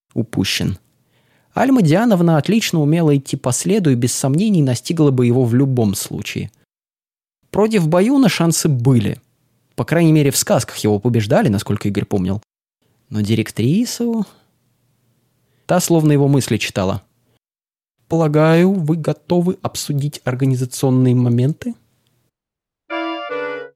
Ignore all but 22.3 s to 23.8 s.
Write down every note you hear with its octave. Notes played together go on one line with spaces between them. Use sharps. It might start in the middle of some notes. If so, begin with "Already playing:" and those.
E4 D5 F5
C#3 D4 A#4 B4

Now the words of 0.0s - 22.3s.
упущен. Альма Диановна отлично умела идти по следу и без сомнений настигла бы его в любом случае. Против Баюна шансы были. По крайней мере, в сказках его побеждали, насколько Игорь помнил. Но директрису... Та словно его мысли читала. «Полагаю, вы готовы обсудить организационные моменты?»